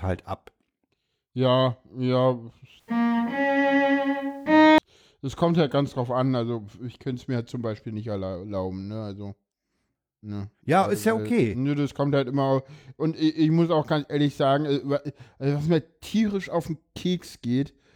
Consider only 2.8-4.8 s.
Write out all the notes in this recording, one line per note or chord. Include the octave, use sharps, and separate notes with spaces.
A#3
C#4
D#4